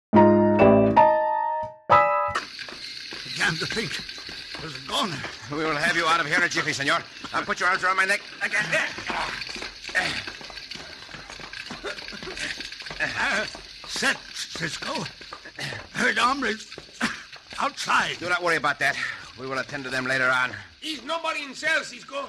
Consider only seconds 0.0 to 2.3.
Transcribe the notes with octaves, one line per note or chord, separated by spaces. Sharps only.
G#2 D#4 F4 A#5
A1 E4 G4 D5 E7
D#5 A5 A#5
D5 G#5 B5 D#6 E6 B6